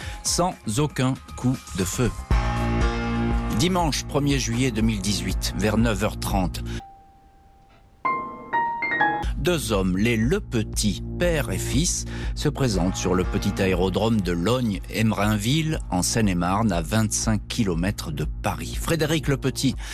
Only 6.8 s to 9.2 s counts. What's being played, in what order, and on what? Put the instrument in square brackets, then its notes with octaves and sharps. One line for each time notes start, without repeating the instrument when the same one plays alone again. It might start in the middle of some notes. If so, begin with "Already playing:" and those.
Already playing: [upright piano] G5
C6 C7
A#5 A#6
C7
A#6
G#5 G#6